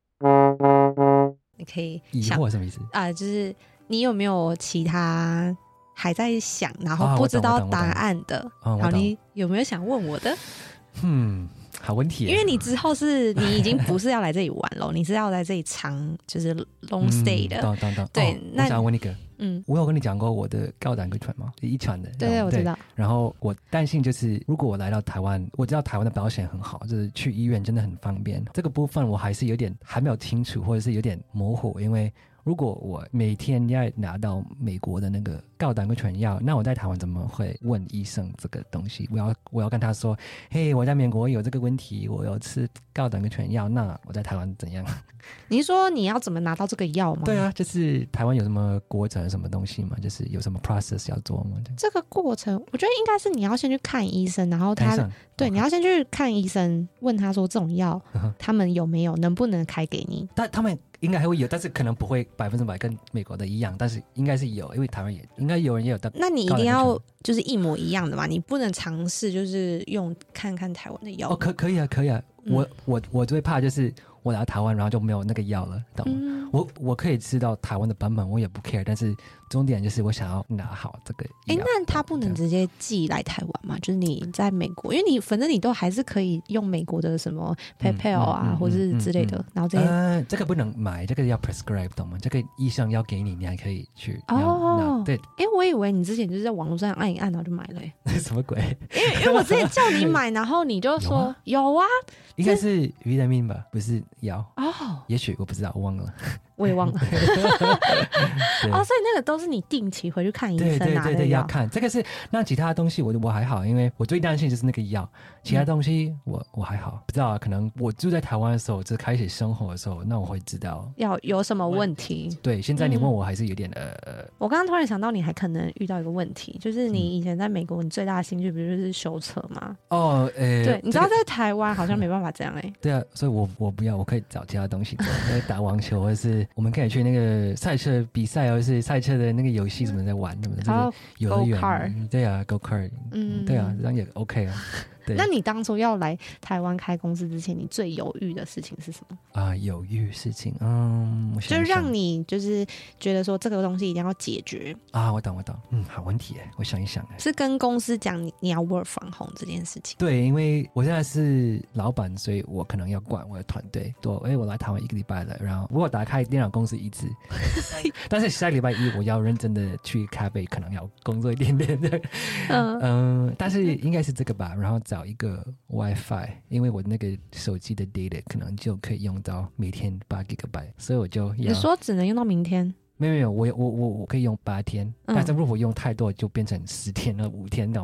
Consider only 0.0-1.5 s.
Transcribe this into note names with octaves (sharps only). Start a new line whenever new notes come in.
C#3
C#3
C#3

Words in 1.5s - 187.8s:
你可以疑惑什么意思啊？就是你有没有其他？还在想，然后不知道答案的，好，你有没有想问我的？嗯，好问题。因为你之后是你已经不是要来这里玩了， 你是要来这里长就是 long stay 的。等等等，对，那我想问一个，嗯，我有跟你讲过我的高胆固醇吗？遗传的，对对，我知道。然后我担心就是，如果我来到台湾，我知道台湾的保险很好，就是去医院真的很方便。这个部分我还是有点还没有清楚，或者是有点模糊，因为。如果我每天要拿到美国的那个高胆固醇药，那我在台湾怎么会问医生这个东西？我要我要跟他说，嘿，我在美国有这个问题，我要吃高胆固醇药，那我在台湾怎样？你说你要怎么拿到这个药吗？对啊，就是台湾有什么过程什么东西吗？就是有什么 process 要做吗？这个过程，我觉得应该是你要先去看医生，然后他 对，Okay. 你要先去看医生，问他说这种药他们有没有，能不能开给你？但他们。应该还会有，但是可能不会百分之百跟美国的一样，但是应该是有，因为台湾也应该有人也有的。那你一定要就是一模一样的嘛？你不能尝试就是用看看台湾的药。哦，可可以啊，可以啊。嗯、我我我最怕就是。我来台湾，然后就没有那个药了，懂吗？嗯、我我可以吃到台湾的版本，我也不 care。但是重点就是我想要拿好这个药。哎、欸，那他不能直接寄来台湾吗？就是你在美国，因为你反正你都还是可以用美国的什么 PayPal 啊，嗯嗯嗯、或者是之类的。嗯嗯嗯、然后这些呃，这个不能买，这个要 prescribe，懂吗？这个医生要给你，你还可以去哦。对，哎、欸，我以为你之前就是在网络上按一按，然后就买了。什么鬼？因为因为我之前叫你买，然后你就说 有啊，有啊 应该是 vitamin 吧，不是药哦。也许我不知道，我忘了，我也忘了。哦，所以那个都是你定期回去看医生拿的药。对对对，要看这个是。那其他东西我我还好，因为我最担心就是那个药。其他东西我、嗯、我还好，不知道可能我住在台湾的时候，就开始生活的时候，那我会知道要有什么问题。对，现在你问我还是有点、嗯、呃。我刚刚突然想到，你还可能遇到一个问题，就是你以前在美国，你最大的兴趣不就是修车吗？哦，诶、欸，对，你知道在台湾好像没办法这样哎、欸。对啊，所以我我不要，我可以找其他东西做，打网球，或者是我们可以去那个赛车比赛，或者是赛车的那个游戏什么在玩，什么的，就是游乐园。对啊，Go kart，嗯，对啊，这样也 OK 啊。对那你当初要来台湾开公司之前，你最犹豫的事情是什么啊？犹豫事情，嗯，想想就让你就是觉得说这个东西一定要解决啊。我懂，我懂，嗯，好问题哎，我想一想哎，是跟公司讲你你要 work from home 这件事情。对，因为我现在是老板，所以我可能要管我的团队。对，哎，我来台湾一个礼拜了，然后如果打开电脑公司一次，但是下个礼拜一我要认真的去咖啡，可能要工作一点点的。嗯 嗯，但是应该是这个吧，然后。找一个 WiFi，因为我那个手机的 data 可能就可以用到每天八 gigabyte，所以我就要。你说只能用到明天？没有没有，我我我我可以用八天，嗯、但是如果用太多，就变成十天了，五天的。